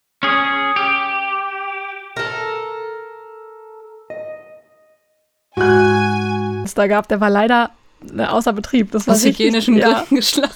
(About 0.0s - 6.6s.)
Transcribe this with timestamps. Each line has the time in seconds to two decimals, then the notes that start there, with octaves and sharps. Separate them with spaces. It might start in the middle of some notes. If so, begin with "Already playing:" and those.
0.23 C#4 G#4
0.76 G4
2.16 A4 A#4
4.10 D#5
5.57 G#2 F#4 G#5 F#6